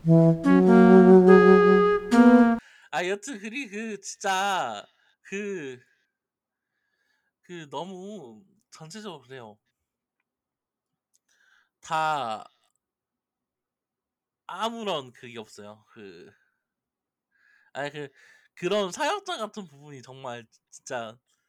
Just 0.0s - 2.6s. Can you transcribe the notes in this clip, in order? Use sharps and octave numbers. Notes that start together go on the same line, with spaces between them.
E3
F#3 C#4
A#3
G#4
A#3 B3